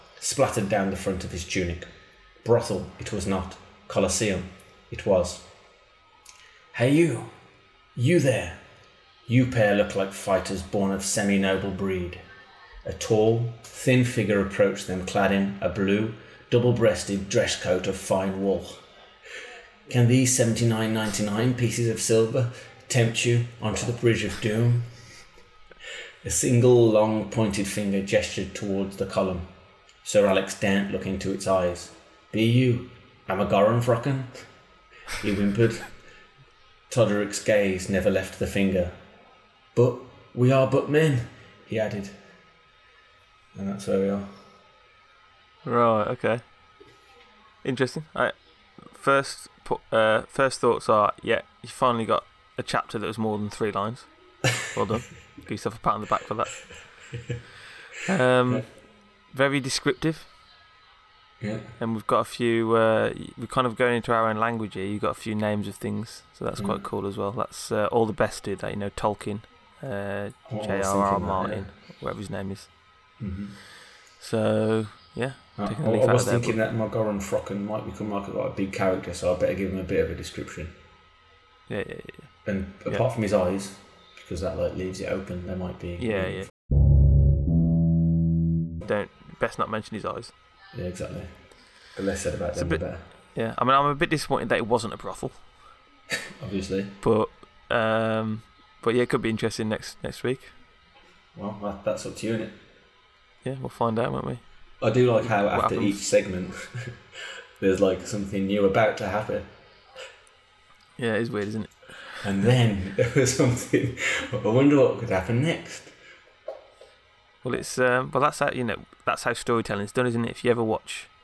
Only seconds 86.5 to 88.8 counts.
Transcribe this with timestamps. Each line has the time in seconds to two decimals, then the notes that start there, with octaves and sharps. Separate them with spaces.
86.71 G1 C#2
87.47 E2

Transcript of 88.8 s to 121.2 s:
Don't best not mention his eyes. Yeah, exactly. The less said about it's them, bit, the better. Yeah, I mean, I'm a bit disappointed that it wasn't a brothel. Obviously. But um, but yeah, it could be interesting next next week. Well, that, that's up to you, innit? Yeah, we'll find out, won't we? I do like how what after happens? each segment, there's like something new about to happen. Yeah, it is weird, isn't it? And then there was something. I wonder what could happen next. Well, it's um, well that's how you know that's how storytelling's done, isn't it? If you ever watch